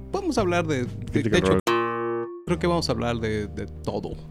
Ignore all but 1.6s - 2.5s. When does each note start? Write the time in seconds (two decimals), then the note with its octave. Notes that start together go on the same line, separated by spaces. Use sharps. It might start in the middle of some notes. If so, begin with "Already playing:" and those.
1.67 A#2 F4 C#6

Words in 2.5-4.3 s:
creo que vamos a hablar de, de todo.